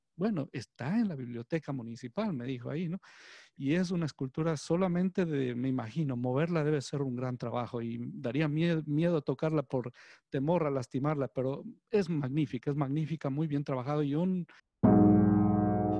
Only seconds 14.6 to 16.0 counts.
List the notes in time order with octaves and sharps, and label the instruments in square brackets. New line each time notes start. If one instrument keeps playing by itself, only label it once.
[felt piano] B1 G#2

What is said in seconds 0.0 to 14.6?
Bueno, está en la biblioteca municipal, me dijo ahí, ¿no? Y es una escultura solamente de, me imagino, moverla debe ser un gran trabajo y daría miedo, tocarla por temor a lastimarla, pero es magnífica, es magnífica, muy bien trabajado. Yo